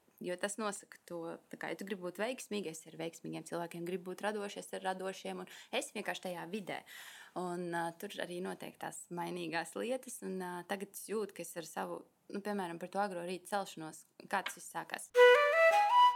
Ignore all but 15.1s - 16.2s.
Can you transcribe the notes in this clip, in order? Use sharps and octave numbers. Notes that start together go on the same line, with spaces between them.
B4
D5
E5
G#5
B5